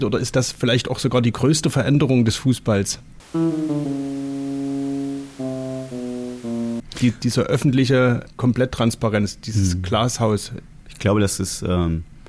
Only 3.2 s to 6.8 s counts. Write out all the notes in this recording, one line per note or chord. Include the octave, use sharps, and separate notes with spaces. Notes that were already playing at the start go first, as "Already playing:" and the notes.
E3
D#3
D3
C#3
C3
B2
A#2